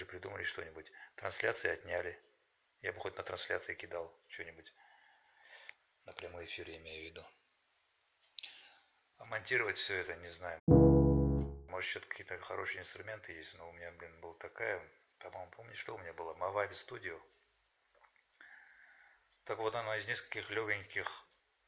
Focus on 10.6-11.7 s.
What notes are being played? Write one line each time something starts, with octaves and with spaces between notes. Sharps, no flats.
C#2 E3